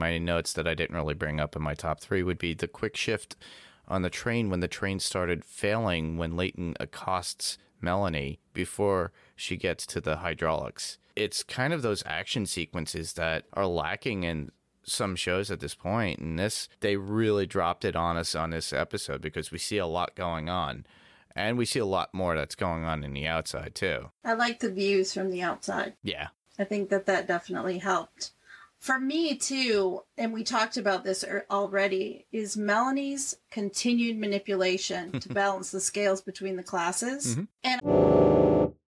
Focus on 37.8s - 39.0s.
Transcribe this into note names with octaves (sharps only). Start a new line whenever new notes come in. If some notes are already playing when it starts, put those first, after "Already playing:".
D#2 G#2 C3 E3 F#3 D4